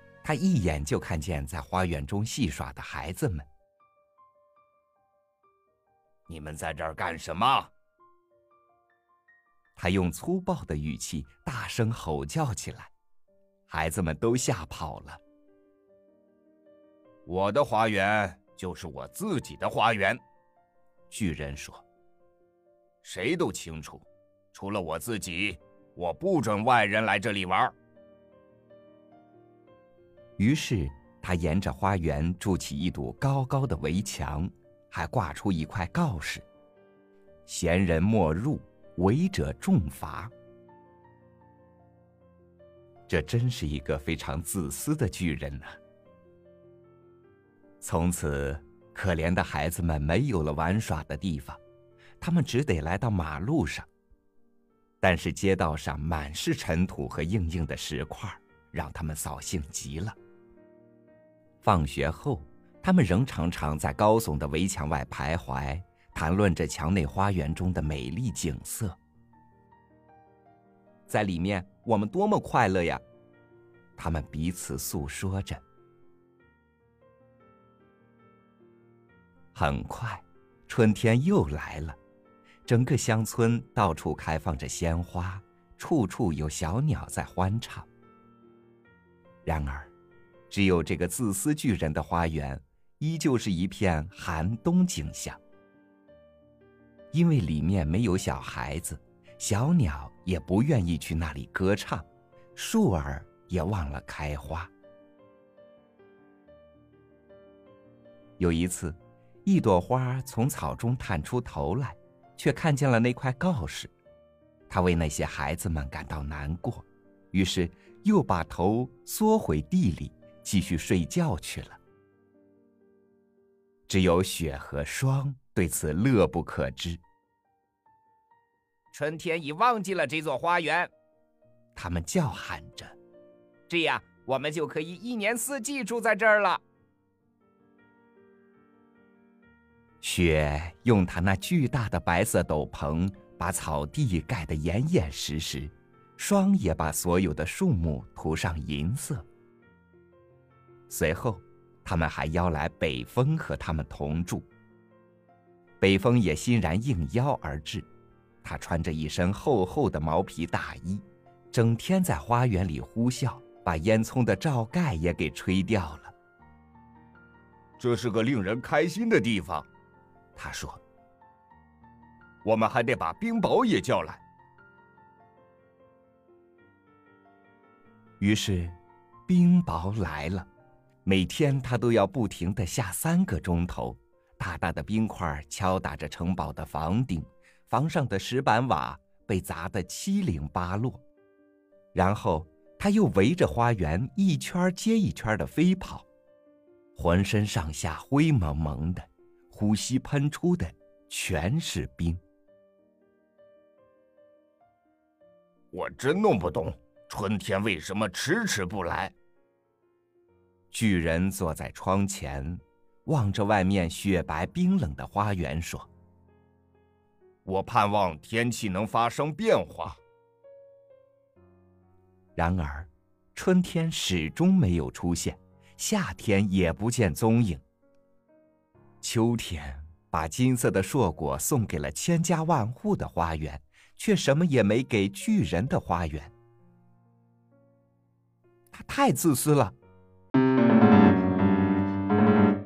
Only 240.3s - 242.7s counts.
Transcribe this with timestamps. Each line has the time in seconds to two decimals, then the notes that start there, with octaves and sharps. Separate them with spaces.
240.34 C3
240.57 A#2
240.70 A2
240.81 G#2
240.92 G2
241.04 F#2
241.39 G2
242.10 G#2
242.19 A2
242.27 G#2
242.36 G2